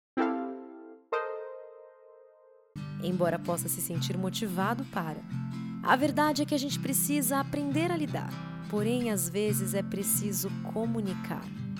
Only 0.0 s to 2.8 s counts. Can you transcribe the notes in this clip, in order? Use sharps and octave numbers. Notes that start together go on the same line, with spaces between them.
C4 E4 G4 A4 F5
A4 A#4 C5 D#5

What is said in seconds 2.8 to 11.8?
Embora possa se sentir motivado para. A verdade é que a gente precisa aprender a lidar, porém, às vezes é preciso comunicar.